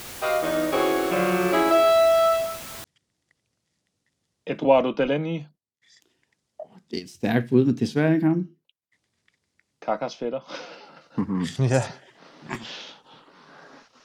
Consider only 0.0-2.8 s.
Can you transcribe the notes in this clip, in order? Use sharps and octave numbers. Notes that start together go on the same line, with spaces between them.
F#4 G4 B4 D#5 F5
E2 D#4
E3 C4 C#4 E4 F#4 G#4
D3 F3 F#3
C#4 E4 G#4
E5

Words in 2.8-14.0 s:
Eduardo Delaney, Det er et stærkt bud, men desværre ikke ham. Kakas fætter. Ja.